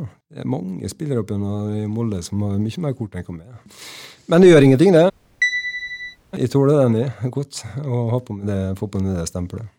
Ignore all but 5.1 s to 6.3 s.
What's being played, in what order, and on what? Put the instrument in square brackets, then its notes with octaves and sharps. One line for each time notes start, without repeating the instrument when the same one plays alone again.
[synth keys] B6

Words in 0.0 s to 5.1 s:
da. Det er mange spillere oppe i Molde som har mye mer kort enn hva kan har. Men det gjør ingenting, det.